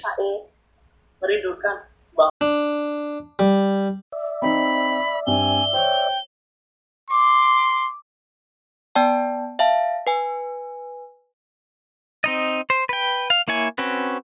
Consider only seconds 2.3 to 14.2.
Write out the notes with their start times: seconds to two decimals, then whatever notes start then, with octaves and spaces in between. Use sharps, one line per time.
2.41 D4
3.39 G3
4.12 D5 E5
4.42 C4 D#4 B5
5.27 G2 C4 G#5 G7
5.73 C5 C#5 G5
7.11 C6 D6
8.95 B3 D5 G5 A5
9.59 E5 F5 A5
10.07 B4 G#5
12.24 C4 D#4 D#5
12.70 C5
12.89 B4 G5
13.30 F5
13.48 A#3 E4 C#5 G#5
13.78 C4 C#4 F#4 B4